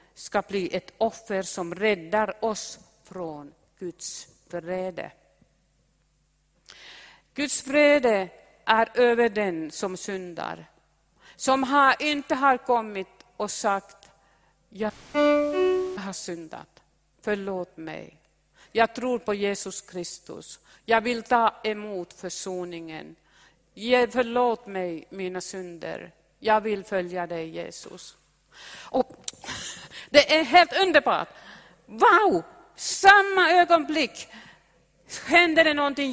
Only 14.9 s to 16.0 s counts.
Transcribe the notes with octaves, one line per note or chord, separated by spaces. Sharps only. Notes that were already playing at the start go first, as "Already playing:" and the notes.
D4
F#4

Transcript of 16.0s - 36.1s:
har syndat, förlåt mig. Jag tror på Jesus Kristus. Jag vill ta emot försoningen. Ge Förlåt mig mina synder. Jag vill följa dig Jesus. Och det är helt underbart. Wow! Samma ögonblick händer det någonting